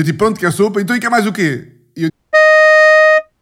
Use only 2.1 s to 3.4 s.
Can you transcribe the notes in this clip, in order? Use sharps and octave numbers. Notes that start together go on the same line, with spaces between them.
D#5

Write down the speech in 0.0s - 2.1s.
eu tipo, pronto, quer sopa? Então e quer mais o quê? E eu